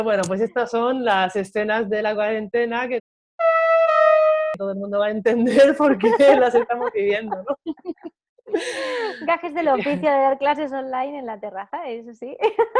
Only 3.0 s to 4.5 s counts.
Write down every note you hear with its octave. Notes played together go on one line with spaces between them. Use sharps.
E5
D#5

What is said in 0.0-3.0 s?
bueno, pues estas son las escenas de la cuarentena que